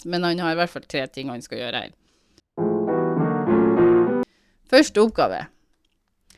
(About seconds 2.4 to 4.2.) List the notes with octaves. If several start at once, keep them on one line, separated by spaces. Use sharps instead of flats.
A2 F3 G#3
E3 G3 B3 D#4 F#4
D3 F#3 A#3 D#4 F#4
A#2 F#3 A3 C#4
A#2 F3 A#3 D#4 F#4
G3 B3